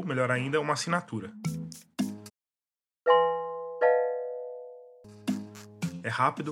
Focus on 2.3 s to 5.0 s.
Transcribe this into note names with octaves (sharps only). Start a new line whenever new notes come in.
B4 E5 G#5 C6
B4 D5 D#5 F5 F#5 A5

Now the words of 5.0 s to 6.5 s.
É rápido,